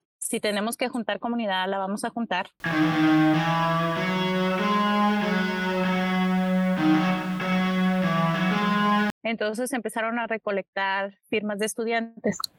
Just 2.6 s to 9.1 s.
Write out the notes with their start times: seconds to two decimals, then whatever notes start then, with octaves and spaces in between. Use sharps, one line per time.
2.66 E3
2.71 D#3
2.82 E3
2.92 D#3
3.34 E3
3.97 F#3
4.59 G#3
5.22 F#3
5.85 F#3
6.78 D#3
6.94 F#3
7.41 F#3
8.04 E3
8.34 F#3
8.51 G#3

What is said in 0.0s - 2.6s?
si tenemos que juntar comunidad, la vamos a juntar.